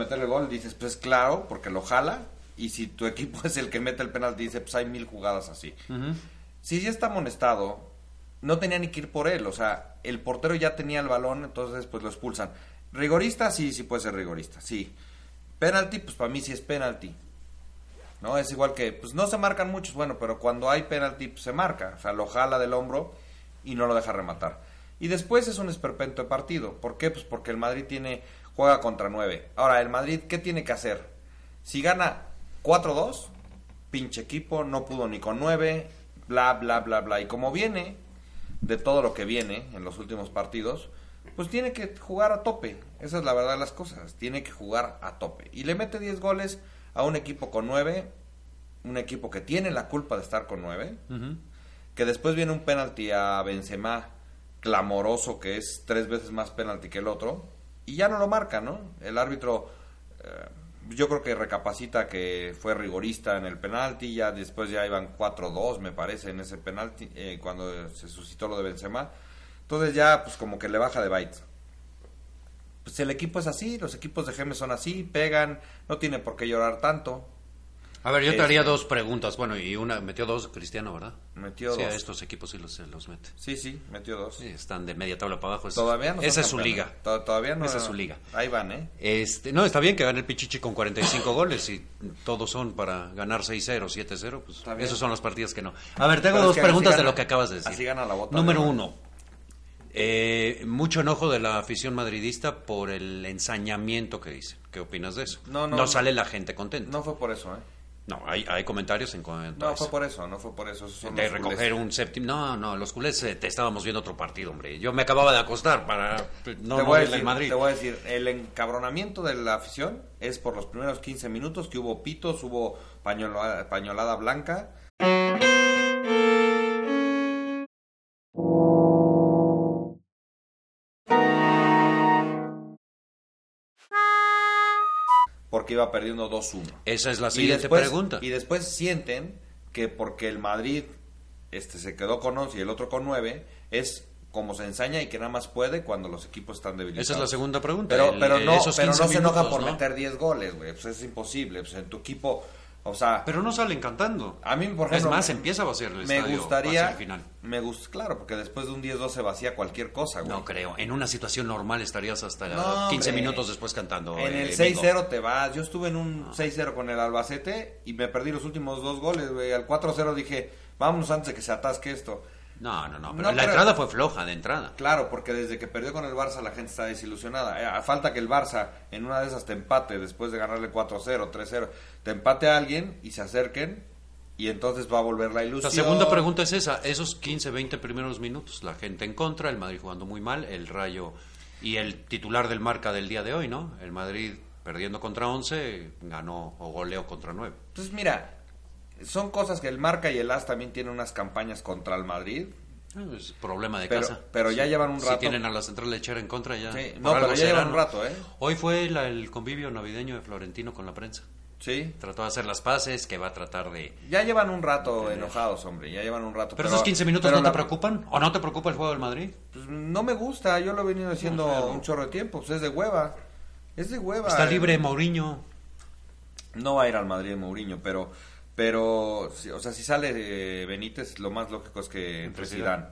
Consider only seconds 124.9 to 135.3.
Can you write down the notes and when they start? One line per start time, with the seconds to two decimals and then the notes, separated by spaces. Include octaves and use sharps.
125.00 F#3
125.39 B3 C5
126.05 A#3 A4
126.84 C#4
128.37 F#2 A#2 E3
131.10 D#3 A3 B3 D#4 F#4 A#4 A#5
133.94 G#4 D#6
135.09 B5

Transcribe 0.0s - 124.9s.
meterle gol, dices, pues claro, porque lo jala. Y si tu equipo es el que mete el penalti, dice, pues hay mil jugadas así. Si ya está amonestado, no tenía ni que ir por él. O sea, el portero ya tenía el balón, entonces pues lo expulsan. Rigorista, sí, sí puede ser rigorista, sí. Penalti, pues para mí sí es penalti. ¿No? Es igual que, pues no se marcan muchos, bueno, pero cuando hay penalti, pues se marca. O sea, lo jala del hombro y no lo deja rematar. Y después es un esperpento de partido. ¿Por qué? Pues porque el Madrid tiene, juega contra 9. Ahora, el Madrid, ¿qué tiene que hacer? Si gana 4-2, pinche equipo, no pudo ni con 9, bla, bla, bla, bla. Y como viene de todo lo que viene en los últimos partidos, pues tiene que jugar a tope. Esa es la verdad de las cosas. Tiene que jugar a tope. Y le mete 10 goles a un equipo con 9, un equipo que tiene la culpa de estar con 9, que después viene un penalti a Benzema clamoroso que es tres veces más penalti que el otro y ya no lo marca, ¿no? El árbitro eh, yo creo que recapacita que fue rigorista en el penalti, ya después ya iban 4-2 me parece en ese penalti eh, cuando se suscitó lo de Benzema. Entonces ya pues como que le baja de bytes. Pues el equipo es así, los equipos de Gemes son así, pegan, no tiene por qué llorar tanto. A ver, yo te haría Este, dos preguntas. Bueno, y una, metió dos Cristiano, ¿verdad? Metió sí, dos. a estos equipos sí los, los mete. Sí, sí, metió dos. Sí, están de media tabla para abajo. Todavía no Esa es su liga. To- Todavía no. Esa es su liga. Ahí van, ¿eh? Este, no, está bien que gane el Pichichi con 45 goles y todos son para ganar 6-0, 7-0, pues Está bien. esos son los partidos que no. A ver, tengo dos preguntas de lo que acabas de decir. así gana la bota Número uno, eh, mucho enojo de la afición madridista por el ensañamiento que dicen. ¿Qué opinas de eso? No, no, sale la gente contenta. No fue por eso, ¿eh? No, hay, hay comentarios en cuanto a No, eso. fue por eso, no fue por eso. son de recoger culés. un séptimo. No, no, los culés eh, te estábamos viendo otro partido, hombre. Yo me acababa de acostar para no, te, no voy a decir, el Madrid. te voy a decir, el encabronamiento de la afición es por los primeros 15 minutos que hubo pitos, hubo pañolada, pañolada blanca,